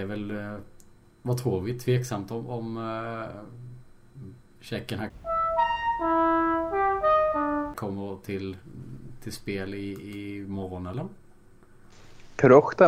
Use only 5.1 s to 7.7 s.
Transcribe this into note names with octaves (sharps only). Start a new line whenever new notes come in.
E5
A#5
E4
G4
D#5
D4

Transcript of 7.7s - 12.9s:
kommer till, till spel i, i morgon eller? Prochta